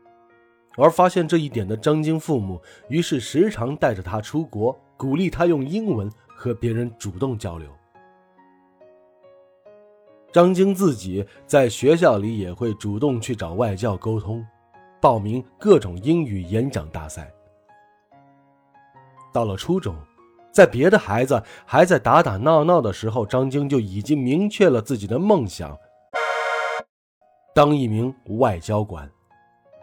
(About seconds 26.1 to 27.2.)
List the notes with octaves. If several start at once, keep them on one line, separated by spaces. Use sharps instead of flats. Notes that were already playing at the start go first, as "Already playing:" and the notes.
A#4 C#5 D#5 F5 F#5 C6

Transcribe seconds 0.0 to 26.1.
而发现这一点的张晶父母，于是时常带着他出国，鼓励他用英文和别人主动交流。张晶自己在学校里也会主动去找外教沟通，报名各种英语演讲大赛。到了初中，在别的孩子还在打打闹闹的时候，张晶就已经明确了自己的梦想。